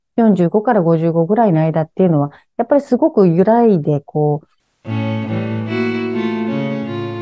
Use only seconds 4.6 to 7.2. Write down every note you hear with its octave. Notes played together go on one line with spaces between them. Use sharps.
A2 C#4
A2 E3 G3
A#3 E4 F#4
A3 F4
C#3 C#4
A2 F4